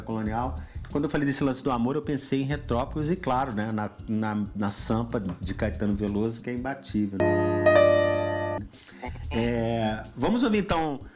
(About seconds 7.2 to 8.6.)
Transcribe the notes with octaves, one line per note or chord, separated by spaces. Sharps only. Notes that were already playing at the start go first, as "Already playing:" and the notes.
Already playing: G2 F3 G#3 D#5
D#5
D5